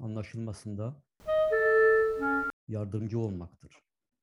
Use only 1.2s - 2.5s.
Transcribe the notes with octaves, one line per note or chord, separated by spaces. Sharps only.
D#5
A4
C#4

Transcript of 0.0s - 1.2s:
anlaşılmasında